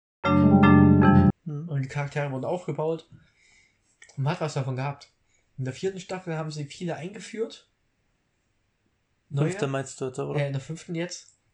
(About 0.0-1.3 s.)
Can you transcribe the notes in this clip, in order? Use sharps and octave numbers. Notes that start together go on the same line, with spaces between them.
F#2 C#3 F#3 A3 D4
G#3
G3
F#2 C#3 F#3 G3 A3 D4
F2 C3 E3 G3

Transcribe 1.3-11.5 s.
Hm. Und die Charaktere wurden aufgebaut und man hat was davon gehabt. In der vierten Staffel haben sie viele eingeführt. Neue, Fünfte meinst du, oder? äh, in der fünften jetzt.